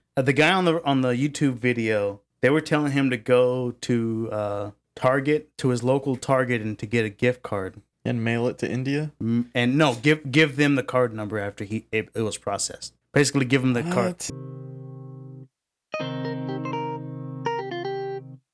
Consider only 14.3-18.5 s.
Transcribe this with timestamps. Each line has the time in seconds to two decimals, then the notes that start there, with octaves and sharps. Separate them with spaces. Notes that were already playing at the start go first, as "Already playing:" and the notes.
Already playing: C3 D#3 C4
15.94 D#5
16.00 C3 D#3 C4 D#4 C5
16.25 A#4
16.49 G4
16.65 C5
16.73 A#4
17.46 A#4
17.59 G4
17.71 F4
17.85 G4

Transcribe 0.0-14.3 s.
Uh, the guy on the on the YouTube video, they were telling him to go to uh, Target to his local Target and to get a gift card. And mail it to India? And no, give give them the card number after he it, it was processed. Basically, give them the card. What?